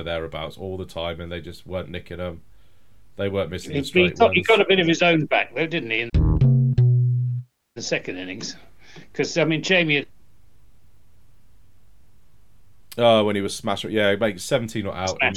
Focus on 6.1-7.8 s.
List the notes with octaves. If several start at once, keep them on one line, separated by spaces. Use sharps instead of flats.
D#1 A1 D#2
C3 A#3
B2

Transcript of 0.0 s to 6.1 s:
thereabouts all the time, and they just weren't nicking him. They weren't missing. He, he, got, he got a bit of his own back though, didn't he, in